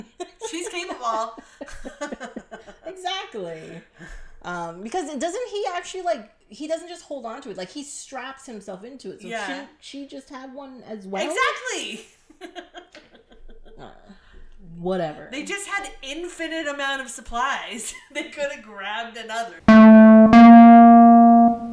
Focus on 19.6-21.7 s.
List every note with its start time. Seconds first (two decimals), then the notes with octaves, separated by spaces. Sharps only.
19.68 A3
20.33 A#3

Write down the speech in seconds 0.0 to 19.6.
she's capable. Exactly. Um, because it doesn't he actually like he doesn't just hold on to it like he straps himself into it so Yeah. she she just had one as well exactly. whatever They just had infinite amount of supplies. they could have grabbed another.